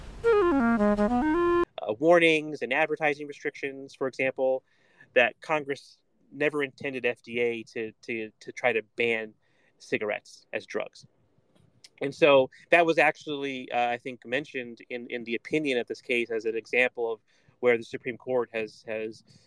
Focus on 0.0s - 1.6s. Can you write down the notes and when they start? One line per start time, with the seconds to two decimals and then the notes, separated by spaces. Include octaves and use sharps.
0.24 A#4
0.33 G#4
0.42 F4
0.52 C#4
0.60 A#3
0.78 G#3
0.97 G#3
1.09 B3
1.22 D#4
1.34 F4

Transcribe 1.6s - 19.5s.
uh, warnings and advertising restrictions, for example, that Congress never intended FDA to to to try to ban cigarettes as drugs. And so that was actually, uh, I think, mentioned in, in the opinion of this case as an example of where the Supreme Court has has